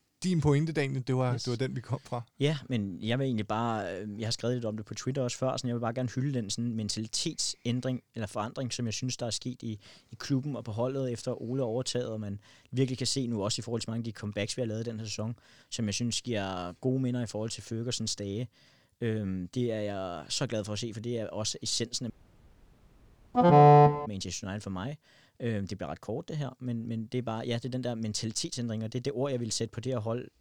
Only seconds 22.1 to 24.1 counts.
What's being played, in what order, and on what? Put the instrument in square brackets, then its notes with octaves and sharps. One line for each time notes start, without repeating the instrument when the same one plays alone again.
[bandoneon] B3
F3
D3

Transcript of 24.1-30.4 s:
Manchester United for mig. Øhm, det bliver ret kort det her, men, men det er bare, ja, det er den der mentalitetsændring, og det er det ord, jeg vil sætte på det her hold,